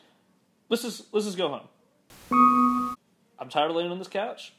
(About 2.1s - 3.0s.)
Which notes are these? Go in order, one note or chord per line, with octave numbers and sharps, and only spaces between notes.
B3 C#6 D#6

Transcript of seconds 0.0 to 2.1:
"Let's just let's just go home.